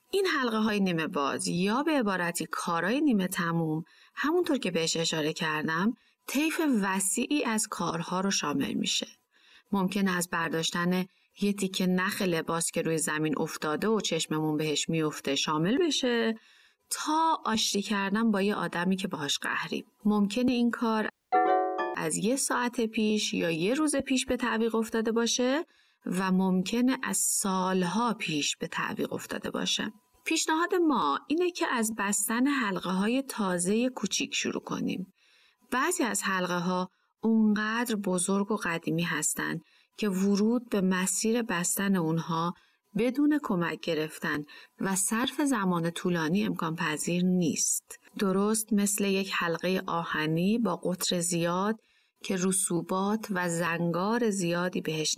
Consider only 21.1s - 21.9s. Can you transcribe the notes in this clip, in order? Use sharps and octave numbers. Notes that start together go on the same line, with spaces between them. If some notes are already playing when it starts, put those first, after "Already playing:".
E4 G#4 B4 F#5
F#4 G#4 C#5 E5 F#5
F4 D#5 A5 D6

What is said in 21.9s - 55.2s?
از یه ساعت پیش یا یه روز پیش به تعویق افتاده باشه و ممکنه از سالها پیش به تعویق افتاده باشه. پیشنهاد ما اینه که از بستن حلقه های تازه کوچیک شروع کنیم. بعضی از حلقه ها اونقدر بزرگ و قدیمی هستند که ورود به مسیر بستن اونها بدون کمک گرفتن و صرف زمان طولانی امکان پذیر نیست. درست مثل یک حلقه آهنی با قطر زیاد که رسوبات و زنگار زیادی بهش